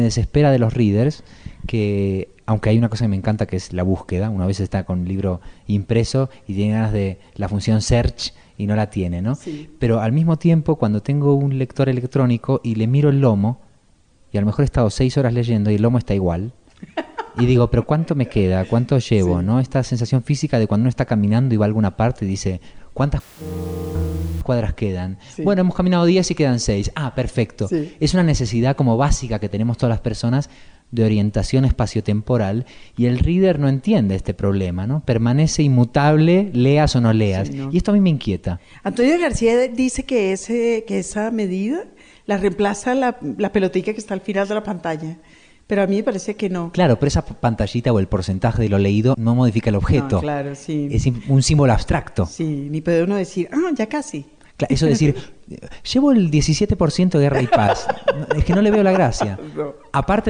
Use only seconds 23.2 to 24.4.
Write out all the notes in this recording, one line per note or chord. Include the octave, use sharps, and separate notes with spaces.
F2 D#3
E2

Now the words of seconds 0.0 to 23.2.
desespera de los readers, que aunque hay una cosa que me encanta que es la búsqueda, una vez está con un libro impreso y tiene ganas de la función search y no la tiene, ¿no? Sí. Pero al mismo tiempo, cuando tengo un lector electrónico y le miro el lomo, y a lo mejor he estado seis horas leyendo y el lomo está igual, y digo, pero ¿cuánto me queda? ¿Cuánto llevo? ¿no? Esta sensación física de cuando uno está caminando y va a alguna parte y dice, ¿cuántas